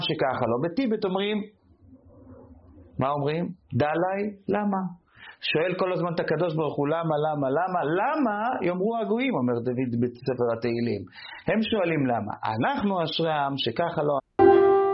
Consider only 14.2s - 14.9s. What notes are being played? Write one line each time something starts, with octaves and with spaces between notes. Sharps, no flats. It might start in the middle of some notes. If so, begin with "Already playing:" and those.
F4 G4